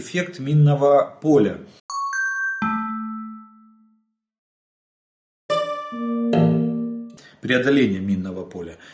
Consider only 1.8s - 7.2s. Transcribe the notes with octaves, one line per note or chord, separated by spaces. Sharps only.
C#6
G6
A3
D5
A#3
A1